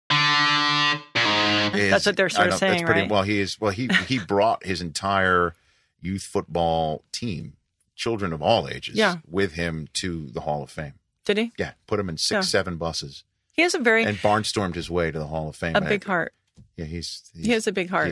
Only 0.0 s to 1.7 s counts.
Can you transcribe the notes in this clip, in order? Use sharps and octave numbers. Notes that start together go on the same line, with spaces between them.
D3
A#2
G#2